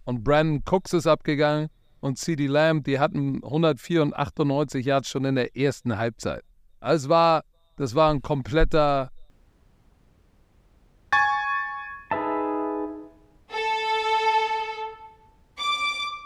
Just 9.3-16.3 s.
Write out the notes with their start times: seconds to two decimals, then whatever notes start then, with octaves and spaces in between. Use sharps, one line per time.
11.12 G#5 C#6 G#6 A6
12.11 D#4 G#4 B4 E5 A5
13.52 A4
15.59 D6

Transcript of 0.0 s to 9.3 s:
Und Brandon Cooks ist abgegangen und CD Lamb, die hatten 104 und 98 Yards schon in der ersten Halbzeit. Also es war, das war ein kompletter,